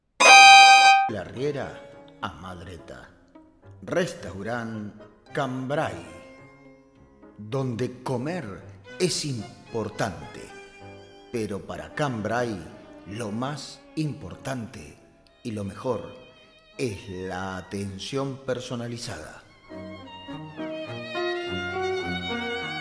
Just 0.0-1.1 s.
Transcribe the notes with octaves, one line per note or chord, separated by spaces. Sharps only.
G5 D#6